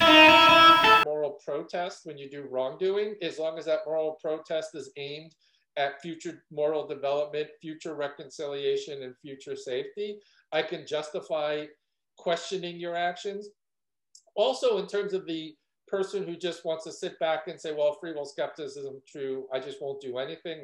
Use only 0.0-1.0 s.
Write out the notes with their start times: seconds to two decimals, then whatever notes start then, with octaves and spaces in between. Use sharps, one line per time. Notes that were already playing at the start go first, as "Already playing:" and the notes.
0.01 E4
0.06 D#4
0.29 E4
0.49 E4
0.84 A4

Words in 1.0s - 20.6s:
moral protest when you do wrongdoing, as long as that moral protest is aimed at future moral development, future reconciliation, and future safety. I can justify questioning your actions. Also, in terms of the person who just wants to sit back and say, well, free will skepticism true, I just won't do anything,